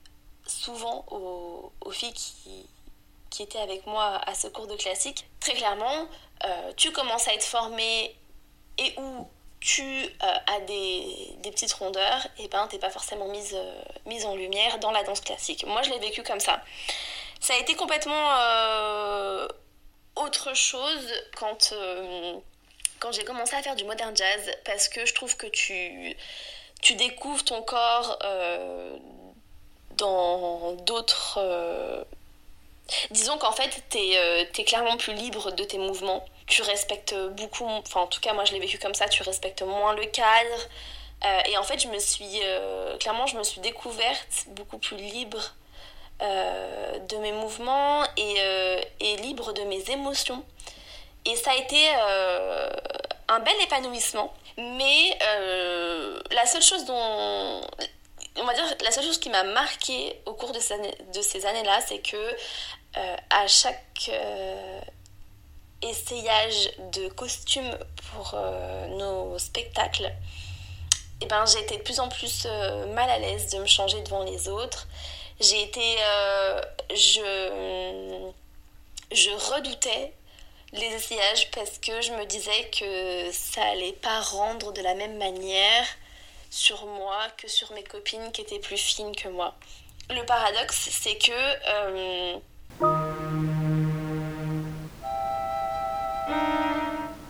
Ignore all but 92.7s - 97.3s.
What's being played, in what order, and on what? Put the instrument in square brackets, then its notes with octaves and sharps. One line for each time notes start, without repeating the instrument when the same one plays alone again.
[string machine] D#3 [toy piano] F4 D#5 D#6
[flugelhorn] E5 [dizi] G5
[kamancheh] D4 D#4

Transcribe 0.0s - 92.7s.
souvent aux, filles qui, étaient avec moi à ce cours de classique. Très clairement, euh, tu commences à être formée et où tu as des, des, petites rondeurs, et ben t'es pas forcément mise, mise en lumière dans la danse classique. Moi je l'ai vécu comme ça. Ça a été complètement autre chose quand quand j'ai commencé à faire du modern jazz parce que je trouve que tu, tu découvres ton corps euh, dans d'autres... Euh, disons qu'en fait, tu es, euh, clairement plus libre de tes mouvements. tu respectes beaucoup, enfin en tout cas moi je l'ai vécu comme ça, tu respectes moins le cadre. Euh, et en fait, je me suis, clairement, je me suis découverte beaucoup plus libre de mes mouvements et, et, libre de mes émotions. Et ça a été un bel épanouissement. Mais la seule chose dont, on va dire, la seule chose qui m'a marqué au cours de ces, années-là, c'est que à chaque essayage de costumes pour nos spectacles, eh ben, j'ai été de plus en plus euh, mal à l'aise de me changer devant les autres. J'ai été. Euh, je, je redoutais les essayages parce que je me disais que ça allait pas rendre de la même manière sur moi que sur mes copines qui étaient plus fines que moi. Le paradoxe, c'est que euh,